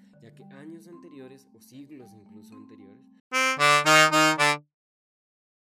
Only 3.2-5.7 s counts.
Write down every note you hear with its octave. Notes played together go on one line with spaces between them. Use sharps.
C4
D3 D4
D#3 D#4
D#3 D#4
D3 D4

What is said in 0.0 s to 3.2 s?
ya que años anteriores o siglos incluso anteriores,